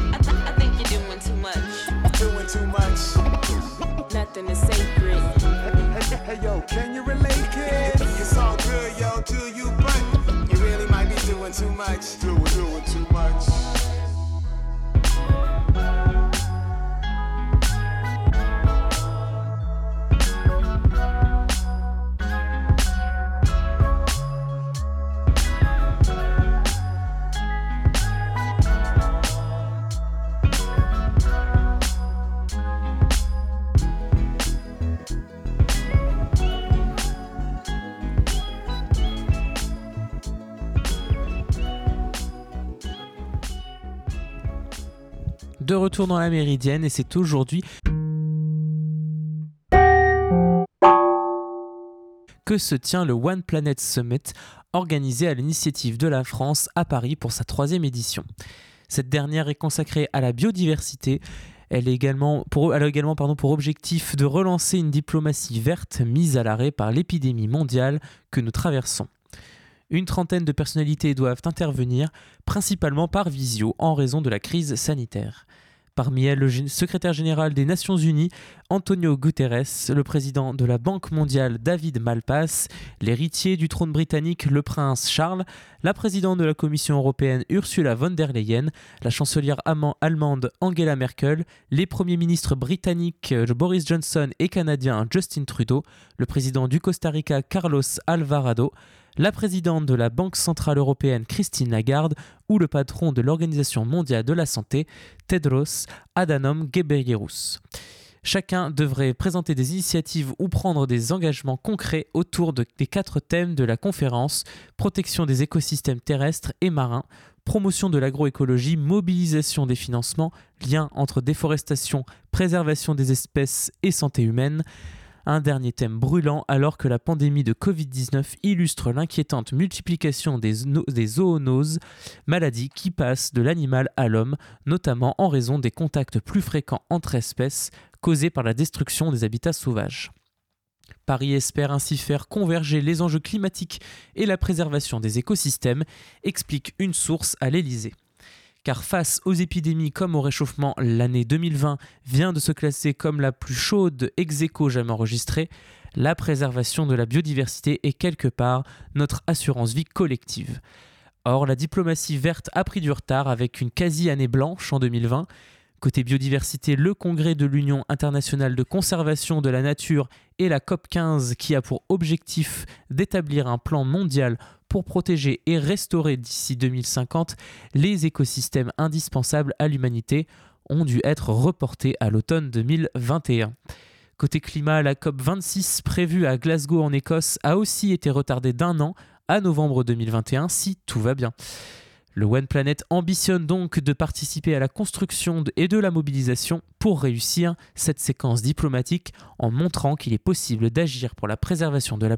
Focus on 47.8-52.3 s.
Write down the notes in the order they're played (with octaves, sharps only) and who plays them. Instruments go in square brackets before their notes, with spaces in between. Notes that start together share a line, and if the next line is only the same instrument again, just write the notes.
[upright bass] D#3
[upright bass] D#2 A2 [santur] G4 F#5 [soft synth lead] A#6
[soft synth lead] F3
[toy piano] F4 D5 G5 A5 C#6 D#6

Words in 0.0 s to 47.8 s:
I, th- I think you're doing too much. Doing too much. Nothing is sacred. Hey, hey, yo, can you relate, kid? It's all good, yo, do you, too much. Doing, doing too much. Retour dans la Méridienne et c'est aujourd'hui